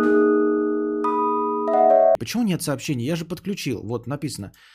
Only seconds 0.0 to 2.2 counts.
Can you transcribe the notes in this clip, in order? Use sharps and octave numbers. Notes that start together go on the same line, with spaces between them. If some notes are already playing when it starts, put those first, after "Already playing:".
Already playing: A#3 D#4 G#4 D#6 F#6
B5 D#6
E5
D#5 F#5
C#5 E5